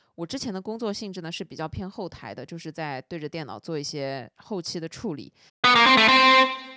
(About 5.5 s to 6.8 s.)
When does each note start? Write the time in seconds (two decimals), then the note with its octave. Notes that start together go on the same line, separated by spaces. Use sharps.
5.65 B3
5.75 A#3
5.86 C4
5.97 A3
6.08 C4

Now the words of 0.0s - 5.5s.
我之前的工作性质呢是比较偏后台的，就是在对着电脑做一些后期的处理，